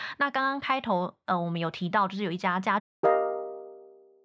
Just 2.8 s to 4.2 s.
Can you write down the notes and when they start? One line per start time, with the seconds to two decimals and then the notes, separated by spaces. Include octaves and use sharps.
3.03 G4 A#4 D#5 F5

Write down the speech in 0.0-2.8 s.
那刚刚开头呃，我们有提到，就是有一家家。